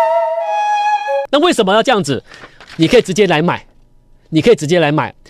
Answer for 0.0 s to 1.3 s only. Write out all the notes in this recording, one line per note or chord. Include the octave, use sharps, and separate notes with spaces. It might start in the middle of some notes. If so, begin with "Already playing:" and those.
Already playing: E5 A#5
G#5
C#5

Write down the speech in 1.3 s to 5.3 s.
那为什么要这样子？你可以直接来买。你可以直接来买，